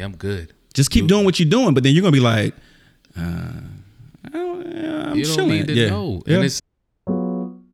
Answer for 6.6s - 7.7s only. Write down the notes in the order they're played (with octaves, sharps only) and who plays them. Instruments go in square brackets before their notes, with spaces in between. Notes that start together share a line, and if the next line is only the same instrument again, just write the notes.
[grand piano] F#3 B3 F4 G#4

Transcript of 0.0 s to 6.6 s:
I'm good. Just keep doing what you're doing but then you're gonna be like uh I don't- yeah, I'm you don't chilling. need to yeah. know. Yeah. And it's